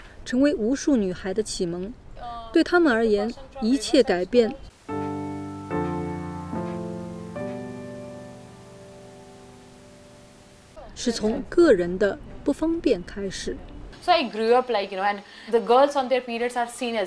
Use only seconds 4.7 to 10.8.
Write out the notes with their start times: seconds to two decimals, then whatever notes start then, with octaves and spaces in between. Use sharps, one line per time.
4.89 G2 D3 G3 A4
5.71 F2 D3 F3 A4
6.53 A2 F3
7.36 B2 G3 D5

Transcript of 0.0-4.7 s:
成为无数女孩的启蒙，对他们而言，一切改变